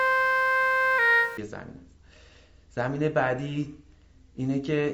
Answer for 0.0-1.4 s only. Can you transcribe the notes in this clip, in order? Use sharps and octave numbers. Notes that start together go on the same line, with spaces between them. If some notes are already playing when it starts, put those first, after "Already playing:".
Already playing: C5
A#4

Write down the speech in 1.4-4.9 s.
یه زمینه زمینه بعدی اینه که